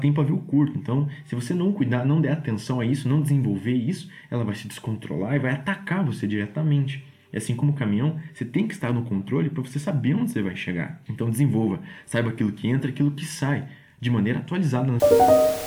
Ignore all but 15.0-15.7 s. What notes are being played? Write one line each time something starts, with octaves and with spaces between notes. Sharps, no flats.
D5
A#4
F#5
D#5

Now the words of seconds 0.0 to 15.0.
tem pavio curto, então se você não cuidar, não der atenção a isso, não desenvolver isso, ela vai se descontrolar e vai atacar você diretamente. E assim como o caminhão, você tem que estar no controle para você saber onde você vai chegar. Então desenvolva, saiba aquilo que entra, aquilo que sai, de maneira atualizada na